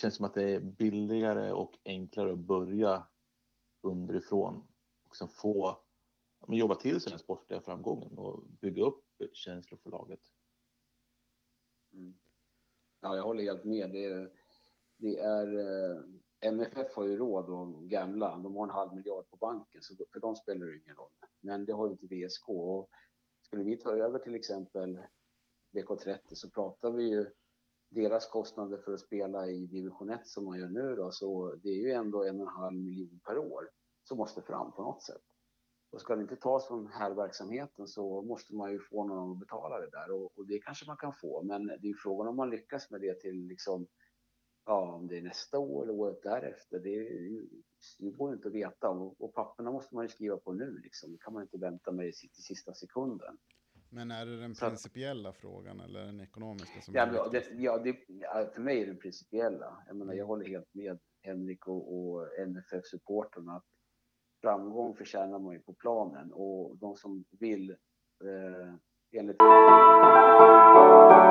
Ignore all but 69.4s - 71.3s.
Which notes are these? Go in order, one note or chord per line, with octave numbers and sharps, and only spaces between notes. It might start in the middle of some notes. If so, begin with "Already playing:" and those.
Already playing: A3 E4 B5
A5
A3 E4 B5
A3 E4 A5
G5
A5
A3 E4
F#3 A3 D4
F#3 A3 D4 G5